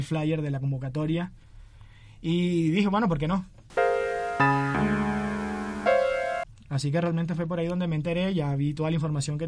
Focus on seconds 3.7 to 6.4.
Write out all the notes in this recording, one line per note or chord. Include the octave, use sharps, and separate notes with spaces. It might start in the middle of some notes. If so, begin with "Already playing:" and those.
G#4 A#4 C5 F5
C#3 G#5 B5 D#6 A6 E7
D2 G#3
C5 C#5 E5 F5